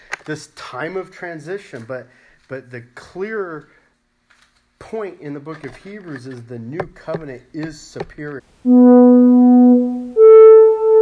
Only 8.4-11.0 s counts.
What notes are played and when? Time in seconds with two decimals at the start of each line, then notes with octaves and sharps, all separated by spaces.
8.65 B3
10.16 A4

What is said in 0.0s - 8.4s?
this time of transition, but but the clear point in the book of Hebrews is the new covenant is superior.